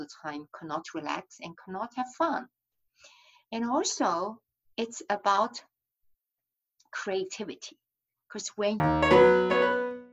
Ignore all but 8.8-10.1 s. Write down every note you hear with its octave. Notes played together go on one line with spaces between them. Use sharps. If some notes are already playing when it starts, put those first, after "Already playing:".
Already playing: D#2
C#5
F#3 B3 B4
B3 C#5
B4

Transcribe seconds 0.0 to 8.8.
the time, cannot relax and cannot have fun. And also it's about creativity. Because when